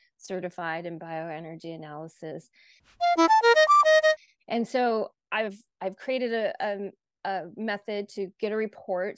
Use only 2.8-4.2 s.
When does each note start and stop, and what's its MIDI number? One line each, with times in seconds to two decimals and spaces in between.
3.01 3.14 77
3.17 3.26 64
3.29 3.41 81
3.42 3.53 70
3.55 3.66 75
3.68 3.84 86
3.84 3.98 75
4.03 4.11 75